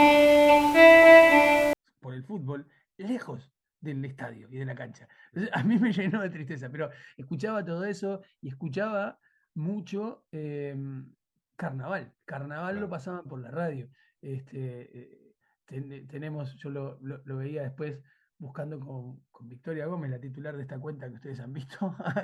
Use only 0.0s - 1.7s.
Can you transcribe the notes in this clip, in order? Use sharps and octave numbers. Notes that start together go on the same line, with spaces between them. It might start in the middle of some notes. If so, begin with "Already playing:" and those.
Already playing: D4
E4
E4
D4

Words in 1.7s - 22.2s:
por el fútbol lejos del estadio y de la cancha. a mí me llenó de tristeza, pero escuchaba todo eso y escuchaba mucho em, carnaval. Carnaval lo pasaban por la radio. Este, eh, tenemos, yo lo, veía después buscando con, con, Victoria Gómez, la titular de esta cuenta que ustedes han visto